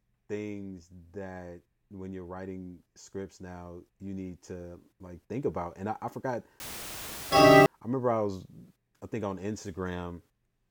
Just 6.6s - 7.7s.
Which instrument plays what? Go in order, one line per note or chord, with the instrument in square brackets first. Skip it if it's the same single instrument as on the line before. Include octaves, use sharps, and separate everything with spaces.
[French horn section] D3 F#3 C#4 [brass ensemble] G4 E5 [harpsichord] C#5 D#5